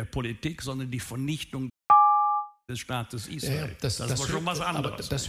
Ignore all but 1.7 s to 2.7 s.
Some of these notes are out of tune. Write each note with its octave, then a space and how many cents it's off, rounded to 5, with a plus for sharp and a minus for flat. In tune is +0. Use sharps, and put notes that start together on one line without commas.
G#5 +0 D6 +10